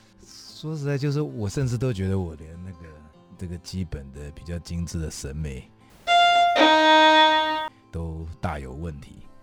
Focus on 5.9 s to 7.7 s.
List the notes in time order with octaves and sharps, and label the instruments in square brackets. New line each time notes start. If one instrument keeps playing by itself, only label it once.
[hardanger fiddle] F5
D#4